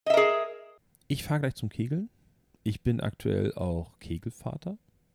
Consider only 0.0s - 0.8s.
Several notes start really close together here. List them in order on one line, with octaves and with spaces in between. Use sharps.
D#5 E5 A#4 G#4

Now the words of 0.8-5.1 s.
ich fahre gleich zum Kegeln. Ich bin aktuell auch Kegelvater.